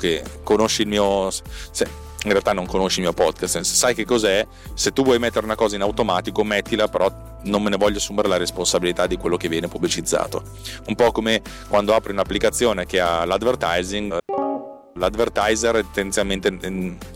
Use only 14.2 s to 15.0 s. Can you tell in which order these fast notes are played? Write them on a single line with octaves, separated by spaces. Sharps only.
G4 C#5 C#4 D#5